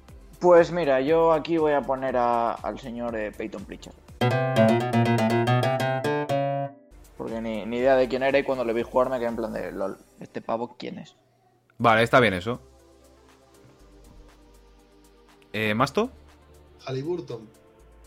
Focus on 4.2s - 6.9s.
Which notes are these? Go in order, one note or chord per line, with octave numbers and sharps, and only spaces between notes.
B2
C3
A2
A#2
B2
A#2
A#2
A2
A#2
B2
C3
C3
D3
C#3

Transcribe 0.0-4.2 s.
Pues mira, yo aquí voy a poner a- al señor eh, Peyton Pritchard.